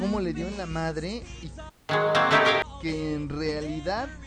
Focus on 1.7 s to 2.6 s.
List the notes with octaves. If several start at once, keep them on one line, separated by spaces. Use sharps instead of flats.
D#3 F#3 G#3
F#3 A#3 C4
F#3 A3 D#4 E4 G4
G4 A#4 C#5 F5 G5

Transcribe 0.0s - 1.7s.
cómo le dio en la madre y